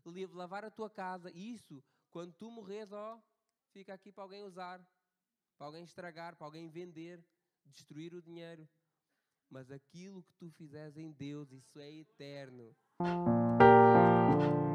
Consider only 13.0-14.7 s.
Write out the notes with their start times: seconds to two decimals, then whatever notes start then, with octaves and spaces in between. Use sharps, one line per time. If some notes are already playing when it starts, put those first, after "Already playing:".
Already playing: F3
13.26 A#2
13.60 A#2 G4 A#4
13.95 F3
14.28 D3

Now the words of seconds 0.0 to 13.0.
lavar a tua casa. Isso, quando tu morres, ó, fica aqui para alguém usar, para alguém estragar, para alguém vender, destruir o dinheiro. Mas aquilo que tu fizeres em Deus, isso é eterno.